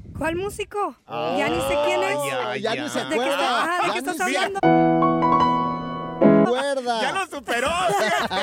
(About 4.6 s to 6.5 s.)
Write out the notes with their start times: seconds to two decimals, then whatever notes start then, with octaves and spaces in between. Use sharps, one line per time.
4.63 E3 B3 E4 F#5
5.02 C#6
5.22 B5
5.32 C#6
5.40 B5
6.21 E3 G#3 C#4 E4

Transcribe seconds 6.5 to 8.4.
acuerda. ¡Ya lo superó!